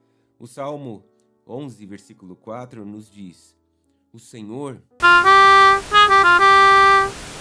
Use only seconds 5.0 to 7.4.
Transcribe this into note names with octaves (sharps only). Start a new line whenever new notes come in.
F4
G4
G#4
G4
F4
G4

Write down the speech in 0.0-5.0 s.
O Salmo 11, versículo 4 nos diz: O Senhor,